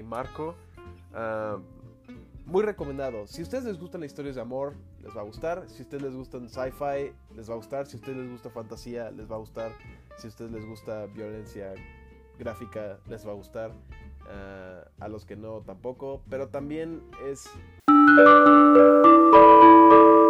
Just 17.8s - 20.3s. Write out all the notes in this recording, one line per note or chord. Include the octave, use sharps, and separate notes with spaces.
D4 E6
F#6
B4 D5
D6
D4 E6
B4 D5
E4 D6
A4 D5 B5
E4 B5
A4 D5 D6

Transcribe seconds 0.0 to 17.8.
y Marco. Ah, muy recomendado. Si a ustedes les gustan las historias de amor, les va a gustar. Si a ustedes les gustan sci-fi, les va a gustar. Si a ustedes les gusta fantasía, les va a gustar. Si a ustedes les gusta violencia gráfica, les va a gustar. Ah, a los que no, tampoco. Pero también es